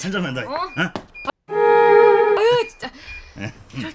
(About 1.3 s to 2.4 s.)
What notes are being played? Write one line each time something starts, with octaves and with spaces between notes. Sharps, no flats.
G#4 A#4